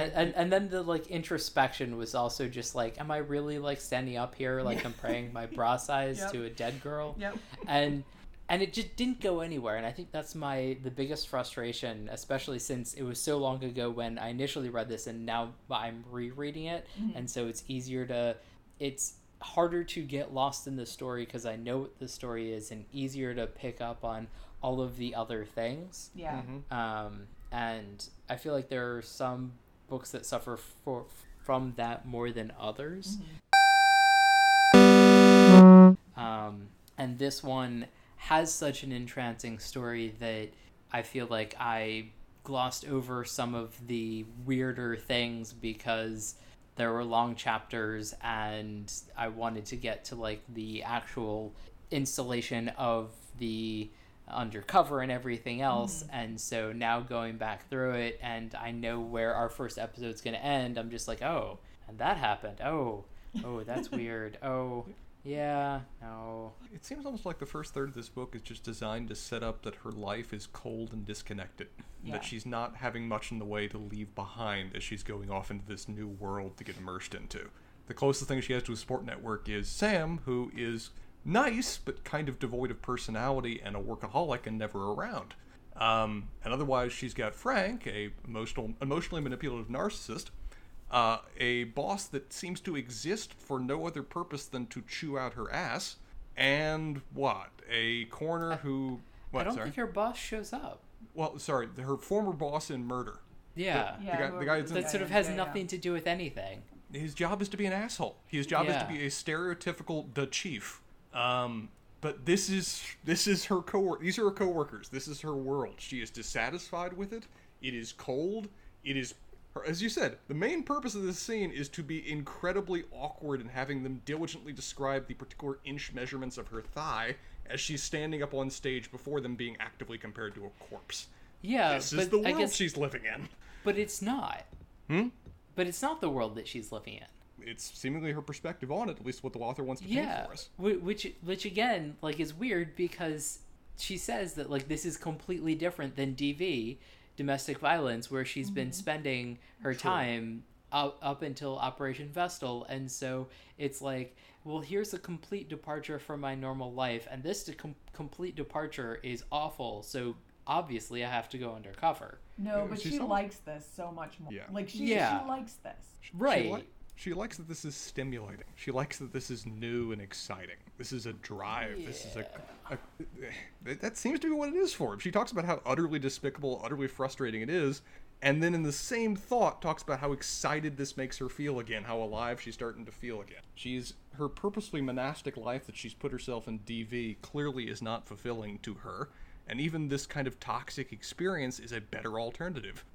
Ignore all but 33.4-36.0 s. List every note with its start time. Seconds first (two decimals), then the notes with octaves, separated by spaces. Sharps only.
33.53 G5
34.74 G3 B3
35.42 F#3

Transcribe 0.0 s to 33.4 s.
and, and and then the like introspection was also just like, am I really like standing up here like comparing my bra size Yep. to a dead girl? Yep. And and it just didn't go anywhere. And I think that's my the biggest frustration, especially since it was so long ago when I initially read this, and now I'm rereading it, and so it's easier to it's harder to get lost in the story because I know what the story is, and easier to pick up on all of the other things Yeah. Mhm. um, and I feel like there are some books that suffer for, from that more than others.